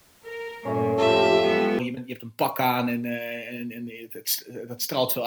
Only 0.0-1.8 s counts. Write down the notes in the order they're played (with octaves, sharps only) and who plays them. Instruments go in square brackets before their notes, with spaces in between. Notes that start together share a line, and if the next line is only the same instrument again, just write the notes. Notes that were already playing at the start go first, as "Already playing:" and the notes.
[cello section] A#4
[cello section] G2 A#2 [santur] A3 C#4
[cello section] F2 A2 F3 [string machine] F4 G4 [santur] A4 [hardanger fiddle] E5
[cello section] F#3 G#3 B3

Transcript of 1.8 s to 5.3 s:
Je, bent, je hebt een pak aan en, uh, en, en het, dat straalt veel